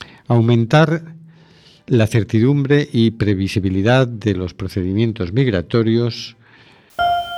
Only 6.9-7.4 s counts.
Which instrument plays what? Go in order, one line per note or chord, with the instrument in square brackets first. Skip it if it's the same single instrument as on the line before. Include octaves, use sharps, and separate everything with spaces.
[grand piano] F5 [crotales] F6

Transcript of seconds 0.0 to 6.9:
aumentar la certidumbre y previsibilidad de los procedimientos migratorios